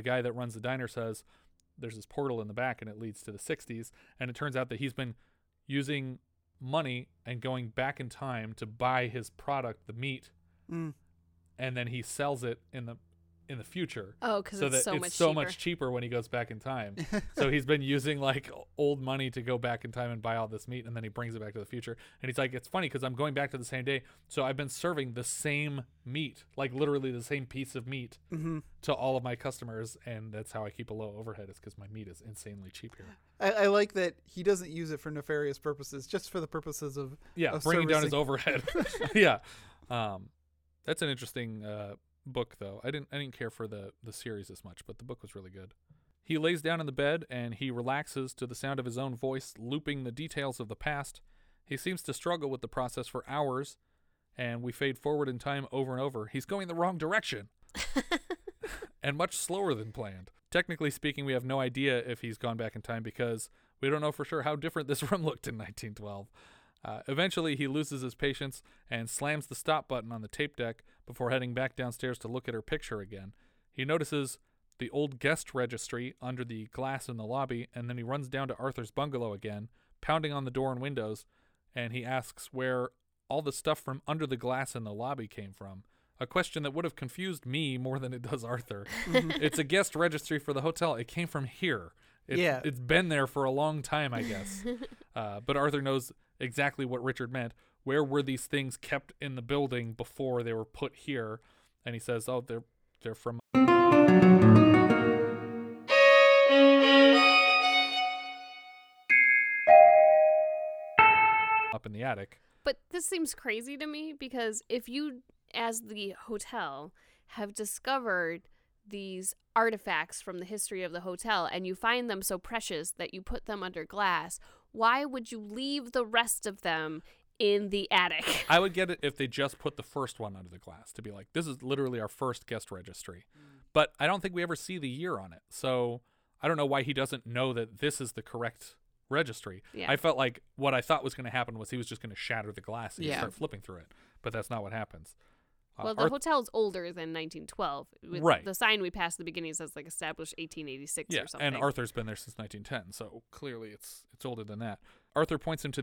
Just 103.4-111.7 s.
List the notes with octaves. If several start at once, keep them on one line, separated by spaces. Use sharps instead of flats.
C4
F4
D4
F#3
F#3
A2
D#4
F#4
A#3
C#5 D#5
C#4
C#4 A#4
F#5 D#6
F#5
G#6 C7 C#7 D#7
D#5 F5 G5 D#7
A4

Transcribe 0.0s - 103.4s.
guy that runs the diner says, "There's this portal in the back, and it leads to the '60s." And it turns out that he's been using money and going back in time to buy his product, the meat, Mm. and then he sells it in the in the future. Oh, 'cause so it's that so it's much so cheaper. much cheaper when he goes back in time. so he's been using like old money to go back in time and buy all this meat, and then he brings it back to the future. And he's like, "It's funny because I'm going back to the same day, so I've been serving the same meat, like literally the same piece of meat, Mhm. to all of my customers, and that's how I keep a low overhead. Is because my meat is insanely cheap here. I, I like that he doesn't use it for nefarious purposes, just for the purposes of Yeah, of bringing down his overhead. yeah, um, that's an interesting uh, book, though. I didn't I didn't care for the the series as much, but the book was really good. He lays down in the bed and he relaxes to the sound of his own voice, looping the details of the past. He seems to struggle with the process for hours, and we fade forward in time over and over. He's going the wrong direction. and much slower than planned. Technically speaking, we have no idea if he's gone back in time because we don't know for sure how different this room looked in 1912. Uh, eventually, he loses his patience and slams the stop button on the tape deck before heading back downstairs to look at her picture again. He notices the old guest registry under the glass in the lobby, and then he runs down to Arthur's bungalow again, pounding on the door and windows, and he asks where all the stuff from under the glass in the lobby came from. A question that would have confused me more than it does Arthur. it's a guest registry for the hotel. It came from here. It, Yeah. It's been there for a long time, I guess. uh, but Arthur knows exactly what Richard meant. Where were these things kept in the building before they were put here? And he says, "Oh, they're they're from